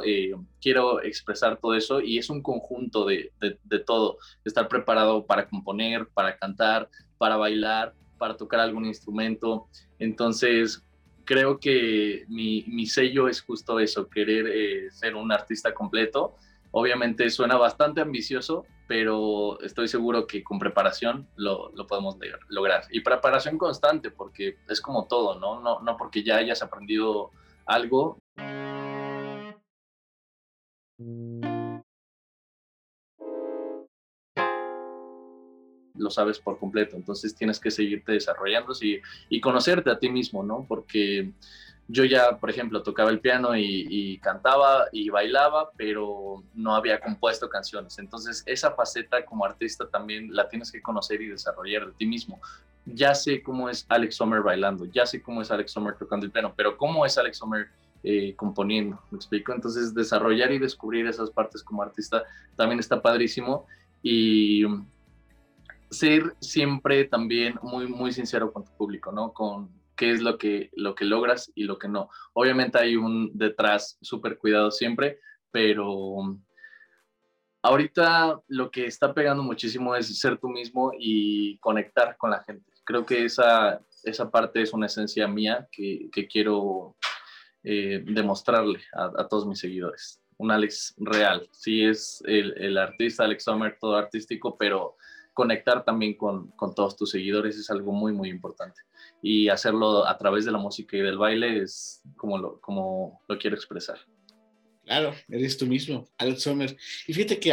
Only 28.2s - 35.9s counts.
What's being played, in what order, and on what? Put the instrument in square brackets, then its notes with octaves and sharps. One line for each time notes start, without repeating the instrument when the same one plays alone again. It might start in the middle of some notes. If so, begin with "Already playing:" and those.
[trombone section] C#3 [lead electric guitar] G#3
[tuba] A#2
[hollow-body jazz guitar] D4 F4
[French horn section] C#4 D#4 E4 G#4 A4 C5
[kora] C4 F4 G#4 A#4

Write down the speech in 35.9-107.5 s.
lo sabes por completo. Entonces tienes que seguirte desarrollando y, y conocerte a ti mismo, ¿no? Porque yo ya, por ejemplo, tocaba el piano y, cantaba y bailaba, pero no había compuesto canciones. Entonces, esa faceta como artista también la tienes que conocer y desarrollar de ti mismo. Ya sé cómo es Alex Sommer bailando, ya sé cómo es Alex Sommer tocando el piano, pero cómo es Alex Sommer eh, componiendo, ¿me explico? Entonces, desarrollar y descubrir esas partes como artista también está padrísimo y ser siempre también muy, muy sincero con tu público, ¿no? Qué es lo que, lo que logras y lo que no. Obviamente hay un detrás súper cuidado siempre, pero ahorita lo que está pegando muchísimo es ser tú mismo y conectar con la gente. Creo que esa, esa parte es una esencia mía que, que quiero eh, demostrarle a, todos mis seguidores. Un Alex real, sí es el, el artista Alex Sommer, todo artístico, pero conectar también con, con, todos tus seguidores es algo muy, muy importante. Y hacerlo a través de la música y del baile es como lo, como lo quiero expresar. Claro, eres tú mismo, Alex Sommer. Y fíjate que